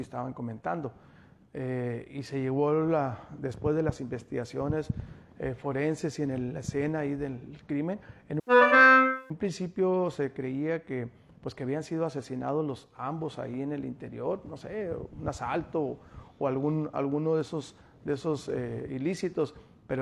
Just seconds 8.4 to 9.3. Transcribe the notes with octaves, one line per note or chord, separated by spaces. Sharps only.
B3
D5
C4